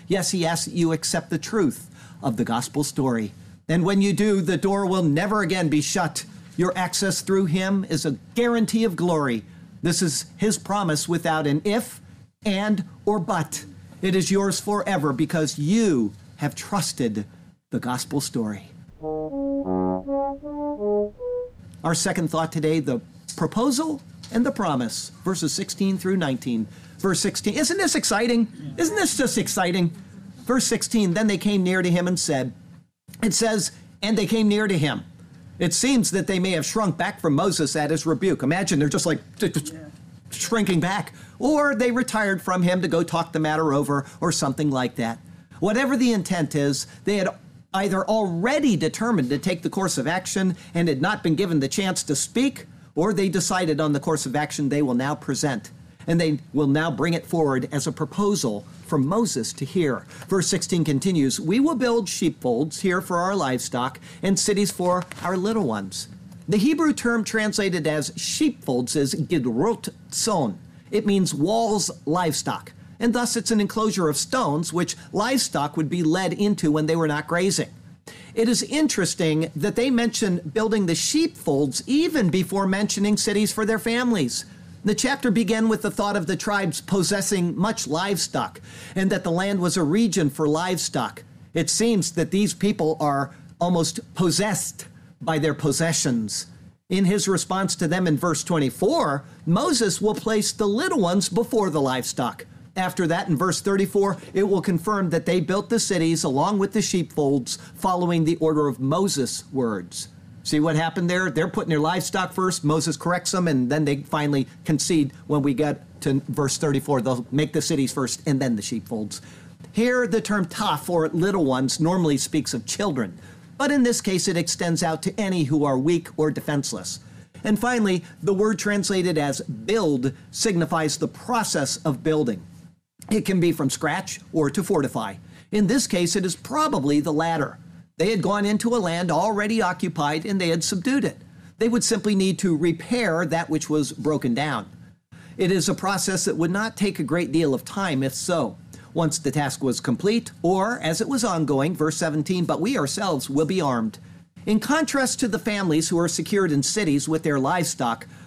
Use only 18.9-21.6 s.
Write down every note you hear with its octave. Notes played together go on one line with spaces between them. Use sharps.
D#3
C#4
F#2
C#4
D4
G#3
B4